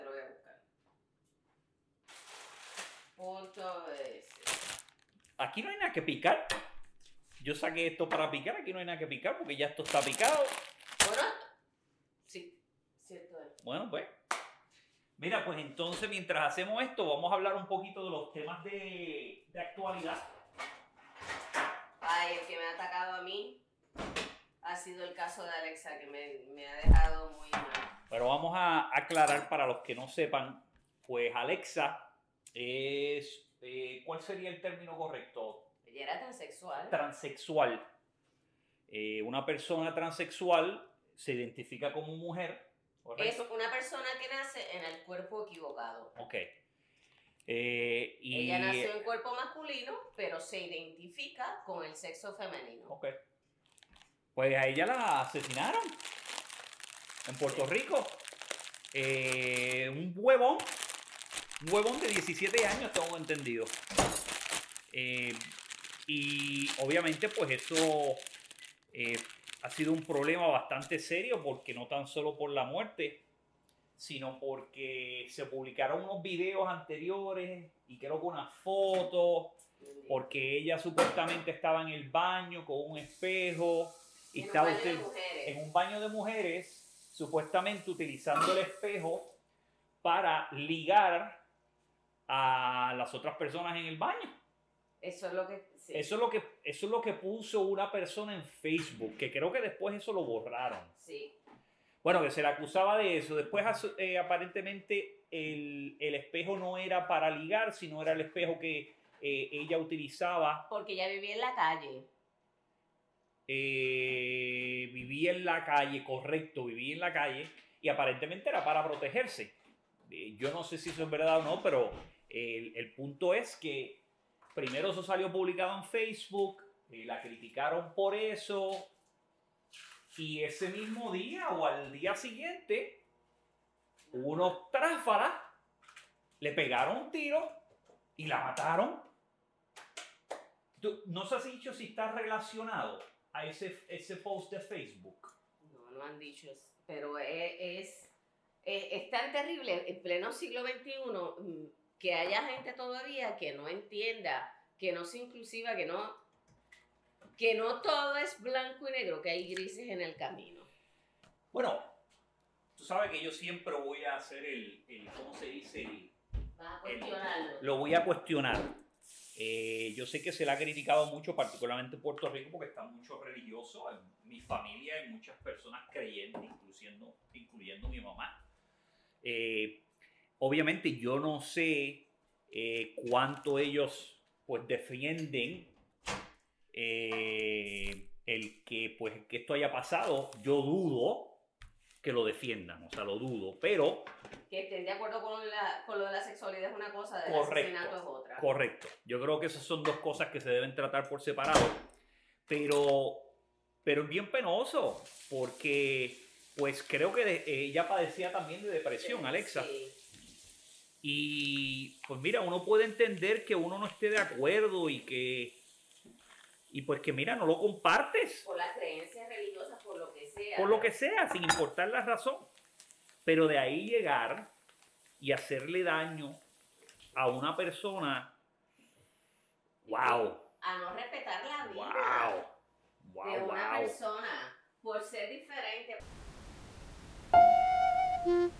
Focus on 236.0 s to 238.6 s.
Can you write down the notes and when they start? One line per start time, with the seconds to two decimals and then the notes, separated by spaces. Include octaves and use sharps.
237.34 F5 F#5
238.25 F4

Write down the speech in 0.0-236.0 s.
lo voy a buscar. Punto S. Aquí no hay nada que picar. Yo saqué esto para picar, aquí no hay nada que picar porque ya esto está picado. Bueno, cierto es. Bueno, pues. Mira, pues entonces mientras hacemos esto, vamos a hablar un poquito de los temas de, de actualidad. Ay, el que me ha atacado a mí ha sido el caso de Alexa, que me, me ha dejado muy mal. Pero vamos a aclarar para los que no sepan, pues Alexa es, eh, ¿cuál sería el término correcto? Ella era transexual. Transexual. Eh, una persona transexual se identifica como mujer, Es una persona que nace en el cuerpo equivocado. Ok. Eh, y, Ella nació en cuerpo masculino, pero se identifica con el sexo femenino. Ok. Pues a ella la asesinaron en Puerto Rico. Eh, un huevón, un huevón de 17 años, tengo entendido. Eh, y obviamente pues eso eh, ha sido un problema bastante serio porque no tan solo por la muerte, sino porque se publicaron unos videos anteriores y creo que unas fotos porque ella supuestamente estaba en el baño con un espejo y En estaba usted en un baño de mujeres, supuestamente utilizando el espejo para ligar a las otras personas en el baño. Eso es lo que. sí. Eso es lo que eso es lo que puso una persona en Facebook, que creo que después eso lo borraron. Sí. Bueno, que se le acusaba de eso. Después, eh, aparentemente, el, el espejo no era para ligar, sino era el espejo que eh, ella utilizaba, Porque ella vivía en la calle. eh, vivía en la calle, correcto, vivía en la calle, y aparentemente era para protegerse. Yo no sé si eso es verdad o no, pero el, el punto es que primero eso salió publicado en Facebook, eh, la criticaron por eso, y ese mismo día o al día siguiente, unos tráfalas le pegaron un tiro y la mataron. No se ha dicho si está relacionado a ese, ese post de Facebook. No, no han dicho. Pero es, es, es- es tan terrible en pleno siglo XXI que haya gente todavía que no entienda, que no sea inclusiva, que no, que no todo es blanco y negro, que hay grises en el camino. Bueno, tú sabes que yo siempre voy a hacer el, el ¿cómo se dice? El- Vas a cuestionarlo. lo voy a cuestionar. Eh, yo sé que se le ha criticado mucho, particularmente en Puerto Rico, porque está mucho religioso. En mi familia hay muchas personas creyentes, incluyendo, incluyendo mi mamá. Eh, obviamente yo no sé eh, cuánto ellos pues defienden eh, el que pues que esto haya pasado. Yo dudo que lo defiendan, o sea, lo dudo, pero Que estén de acuerdo con, la, con lo de la sexualidad es una cosa, del Correcto. asesinato es otra. Correcto. Yo creo que esas son dos cosas que se deben tratar por separado. Pero, pero es bien penoso, porque pues creo que de- ella padecía también de depresión, Alexa. Sí. Y pues mira, uno puede entender que uno no esté de acuerdo y que, y pues que mira, no lo compartes. Por las creencias religiosas, por lo que sea. por lo que sea, sin importar la razón. Pero de ahí llegar y hacerle daño a una persona, wow, A no respetar la vida. wow, de wow, una wow. persona por ser diferente,